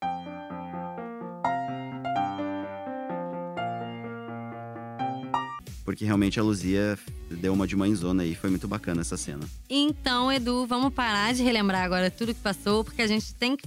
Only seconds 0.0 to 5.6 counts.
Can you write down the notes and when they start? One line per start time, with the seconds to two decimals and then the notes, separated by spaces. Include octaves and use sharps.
0.02 F2 G5
0.26 D4
0.50 F2
0.73 F3
0.98 A#3
1.21 F3
1.44 C3 F5 A#5
1.68 C3
1.92 C3
2.05 F5
2.16 G2 G5
2.38 D4
2.63 D4
2.86 C4
3.10 F3
3.33 F3
3.57 A#2 F5
3.81 A#3
4.04 A#3
4.28 A#2
4.52 A#2
4.75 A#2
4.99 C3 G5
5.23 C3
5.34 A#5 D6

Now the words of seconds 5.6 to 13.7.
Porque realmente a Luzia deu uma de mãezona aí. Foi muito bacana essa cena. Então, Edu, vamos parar de relembrar agora tudo que passou, porque a gente tem que